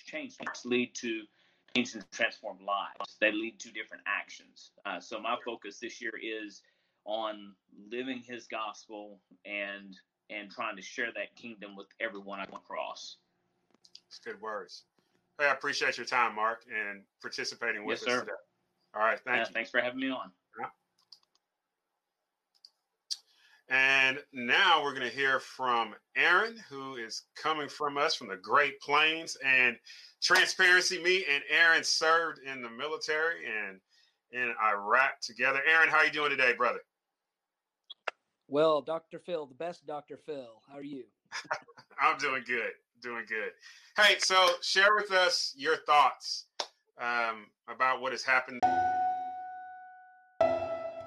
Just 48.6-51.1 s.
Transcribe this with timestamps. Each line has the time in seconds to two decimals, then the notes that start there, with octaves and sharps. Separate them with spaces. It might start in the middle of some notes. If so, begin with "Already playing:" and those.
48.63 F#5
50.41 E5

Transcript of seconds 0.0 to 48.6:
changes lead to change and transformed lives. They lead to different actions. Uh, so my focus this year is on living his gospel and and trying to share that kingdom with everyone I come across. It's good words. Hey, I appreciate your time, Mark, and participating with yes, us sir. today. All right, thank yeah, you. Thanks for having me on. And now we're going to hear from Aaron, who is coming from us from the Great Plains. And transparency, me and Aaron served in the military and in Iraq together. Aaron, how are you doing today, brother? Well, Dr. Phil, the best Dr. Phil. How are you? I'm doing good. Doing good. Hey, so share with us your thoughts um, about what has happened